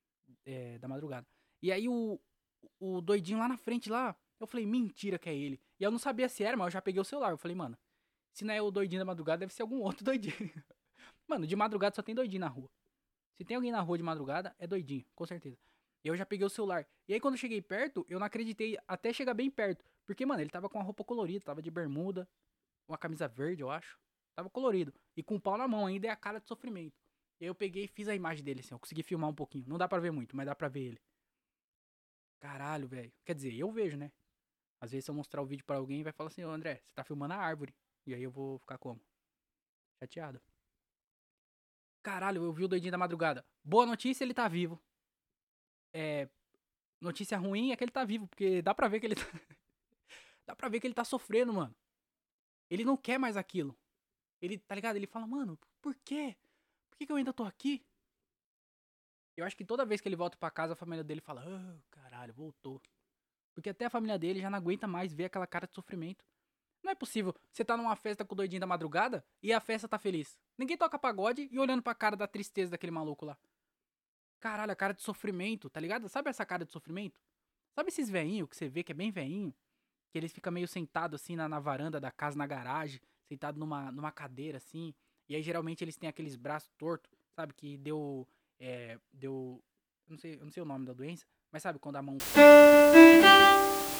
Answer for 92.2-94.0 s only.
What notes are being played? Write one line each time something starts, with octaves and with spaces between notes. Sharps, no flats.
D4
E4
G4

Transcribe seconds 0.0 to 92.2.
é, da madrugada. E aí o, o doidinho lá na frente lá, eu falei, mentira que é ele. E eu não sabia se era, mas eu já peguei o celular. Eu falei, mano, se não é o doidinho da madrugada, deve ser algum outro doidinho. Mano, de madrugada só tem doidinho na rua. Se tem alguém na rua de madrugada, é doidinho, com certeza. Eu já peguei o celular. E aí, quando eu cheguei perto, eu não acreditei até chegar bem perto. Porque, mano, ele tava com a roupa colorida, tava de bermuda, uma camisa verde, eu acho. Tava colorido. E com o pau na mão ainda é a cara de sofrimento. E aí eu peguei e fiz a imagem dele, assim, eu consegui filmar um pouquinho. Não dá pra ver muito, mas dá pra ver ele. Caralho, velho. Quer dizer, eu vejo, né? Às vezes se eu mostrar o vídeo para alguém, vai falar assim, ô André, você tá filmando a árvore. E aí eu vou ficar como? Chateado. Caralho, eu vi o doidinho da madrugada. Boa notícia, ele tá vivo. É. Notícia ruim é que ele tá vivo, porque dá pra ver que ele tá. dá pra ver que ele tá sofrendo, mano. Ele não quer mais aquilo. Ele, tá ligado? Ele fala, mano, por quê? Por que, que eu ainda tô aqui? Eu acho que toda vez que ele volta para casa, a família dele fala, oh, caralho, voltou. Porque até a família dele já não aguenta mais ver aquela cara de sofrimento. Não é possível. Você tá numa festa com o doidinho da madrugada e a festa tá feliz. Ninguém toca pagode e olhando pra cara da tristeza daquele maluco lá. Caralho, a cara de sofrimento, tá ligado? Sabe essa cara de sofrimento? Sabe esses veinhos que você vê que é bem veinho? Que eles ficam meio sentados assim na, na, varanda da casa, na garagem, sentado numa, numa cadeira assim. E aí geralmente eles têm aqueles braços tortos, sabe? Que deu. É, deu. Eu não, sei, eu não sei o nome da doença, mas sabe quando a mão